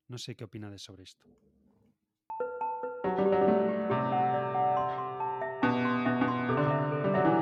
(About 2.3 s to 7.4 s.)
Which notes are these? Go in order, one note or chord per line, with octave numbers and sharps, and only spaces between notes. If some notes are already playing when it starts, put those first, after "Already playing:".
Already playing: A5
B4
A5
B4
F#3 G4
G3
G4
F#3
G3
A3 G4
G4
C3 G4
F#5
D5
F#5
C6
C6
A5
E5
B2 A5
C6
B2 E5
B2
C6
C3 A4
D3
C3 E5
A4
G3
F#3 E5
E3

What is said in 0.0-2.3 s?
Non sei que opinades sobre isto.